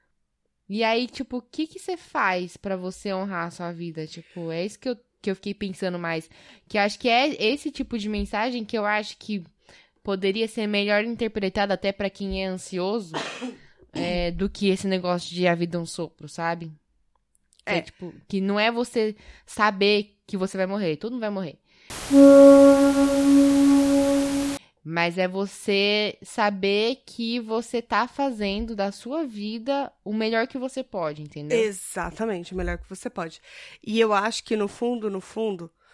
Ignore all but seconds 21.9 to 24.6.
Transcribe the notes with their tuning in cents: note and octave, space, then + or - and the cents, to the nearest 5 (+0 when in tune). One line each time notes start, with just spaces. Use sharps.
C#4 +0
C#4 +10